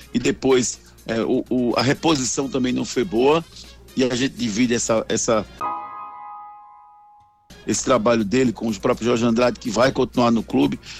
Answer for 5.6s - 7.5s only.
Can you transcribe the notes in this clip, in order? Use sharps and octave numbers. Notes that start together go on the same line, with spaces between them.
G#5 B5 C6 D#6